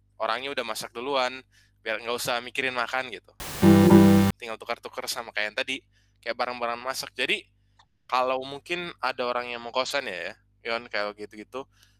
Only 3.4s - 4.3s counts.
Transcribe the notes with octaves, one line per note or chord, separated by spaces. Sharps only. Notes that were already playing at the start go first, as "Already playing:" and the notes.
G2 E3 G3
F3
G2 E3 G3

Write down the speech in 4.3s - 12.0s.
Tinggal tukar-tukar sama kayak yang tadi kayak barang-barang masak. Jadi kalau mungkin ada orang yang mau kosan ya Yon kayak gitu-gitu